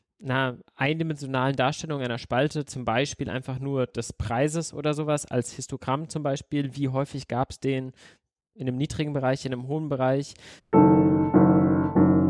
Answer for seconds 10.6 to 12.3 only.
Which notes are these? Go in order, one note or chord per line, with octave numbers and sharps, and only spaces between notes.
F#1 F#2 D#3 A4
F#1 F#2 D#3
F#1 F#2 D#3